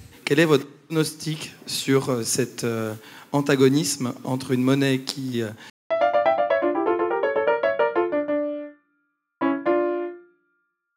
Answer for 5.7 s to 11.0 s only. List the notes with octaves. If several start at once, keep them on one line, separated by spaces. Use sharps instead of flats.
E5
D5 F5
D5 F5
E5 G5
D5 F5
C#5 E5
D4 F4
E4 G4
F4 A4
F4 A4
G4 A#4
A4 C#5
A4 C#5
A#4 D5
C#5 E5
A#4 D5
F4 A4
D4
D4
C#4 E4
D4 F4